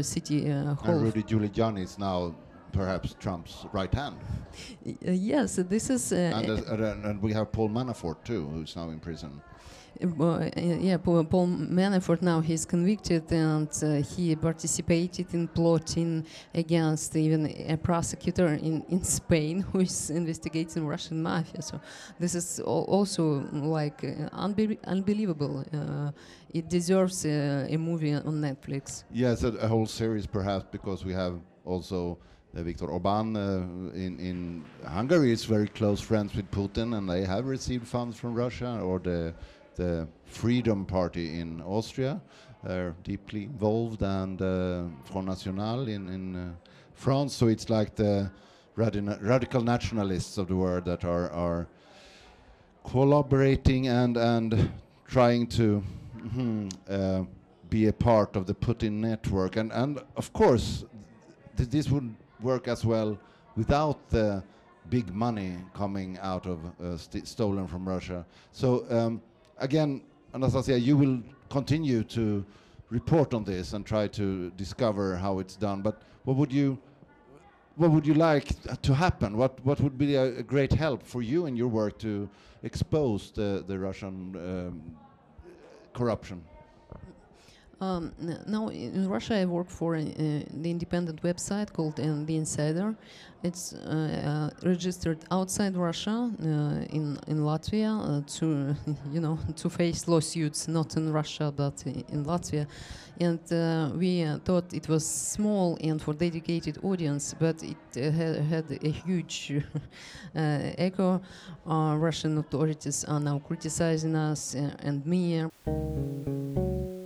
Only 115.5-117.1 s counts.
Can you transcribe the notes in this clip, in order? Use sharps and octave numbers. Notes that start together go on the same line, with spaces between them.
C#2 D#3
C#3
C#3
C#2 F#3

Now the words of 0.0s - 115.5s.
city uh, hall And Rudy Giuliani is now perhaps Trump's right hand. Uh, yes, this is. Uh, And, uh, and, we have Paul Manafort too, who's now in prison. Uh, yeah, Paul, Paul Manafort now he's convicted and uh, he participated in plotting against even a prosecutor in, in Spain who is investigating Russian mafia. So this is also like uh, unbe- unbelievable. Uh, it deserves uh, a movie on Netflix. Yes, a, a whole series perhaps because we have also uh, Viktor Orban uh, in in Hungary is very close friends with Putin, and they have received funds from Russia. Or the the Freedom Party in Austria, they're deeply involved, and uh, Front National in in uh, France. So it's like the radi- radical nationalists of the world that are are collaborating and and trying to uh, be a part of the Putin network. And and of course, th- this would work as well without the big money coming out of uh, st- stolen from Russia. So um, again, Anastasia, you will continue to report on this and try to discover how it's done. But what would you what would you like to happen? What what would be a, a great help for you in your work to expose the the Russian um, corruption? Um, now in Russia, I work for uh, the independent website called uh, The Insider. It's uh, uh, registered outside Russia uh, in in Latvia uh, to you know to face lawsuits not in Russia but in Latvia, and uh, we thought it was small and for dedicated audience, but it ha- had a huge echo. Russian authorities are now criticizing us and me